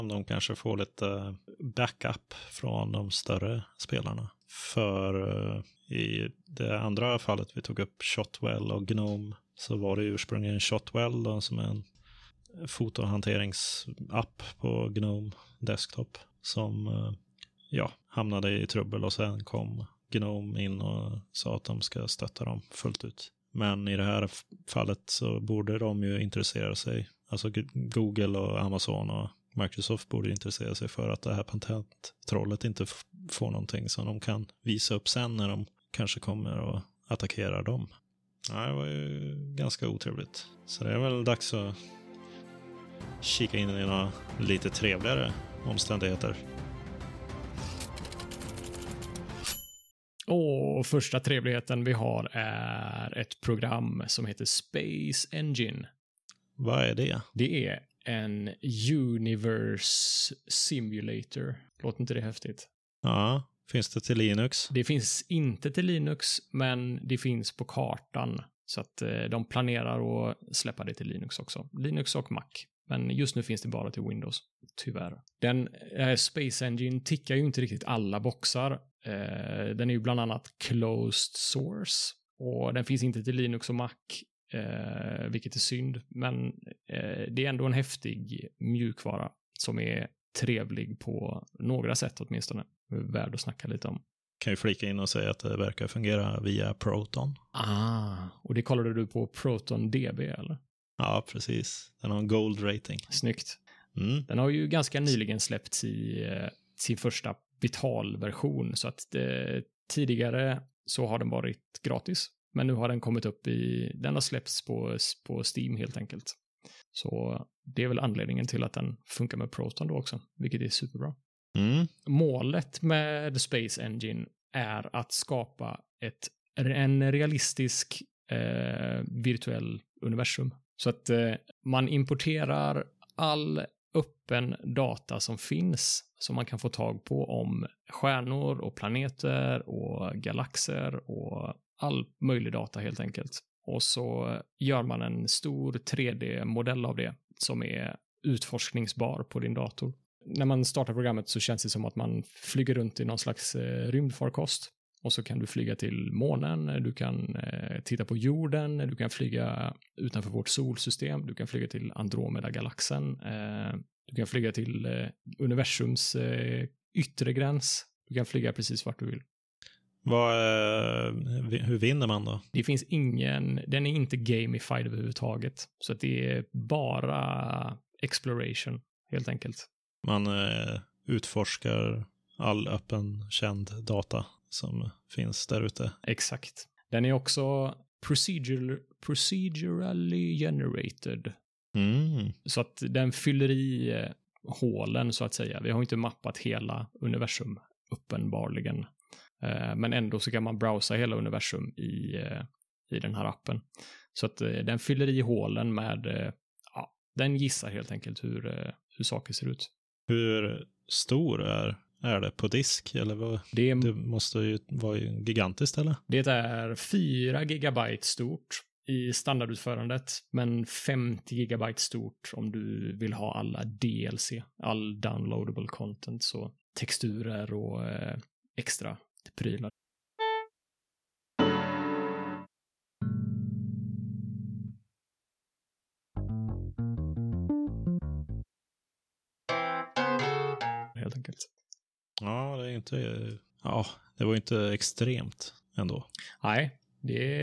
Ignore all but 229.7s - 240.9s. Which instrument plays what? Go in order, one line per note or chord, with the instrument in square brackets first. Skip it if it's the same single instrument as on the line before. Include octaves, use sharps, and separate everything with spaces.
[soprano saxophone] A4
[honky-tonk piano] G2 C#3 F#3 A3 F#7
[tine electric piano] G#2 B2 D#3 G3 A3
[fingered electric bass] G1
A2
F1
A#2
D#2
A#2
F2
D4
A1
F3
D2
A1
[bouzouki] E3 C4
C#3 B3 C5
C#3 F#4 A4
A#2